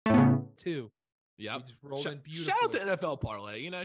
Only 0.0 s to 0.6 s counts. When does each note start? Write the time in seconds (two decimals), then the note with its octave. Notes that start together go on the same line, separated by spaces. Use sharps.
0.06 A3
0.10 A2
0.14 B3
0.18 C#3